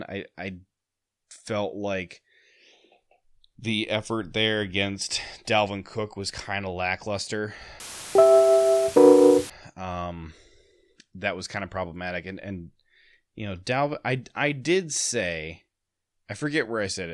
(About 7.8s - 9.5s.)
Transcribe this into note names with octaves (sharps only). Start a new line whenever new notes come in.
G4 E5
D4 F#4 A#4 B4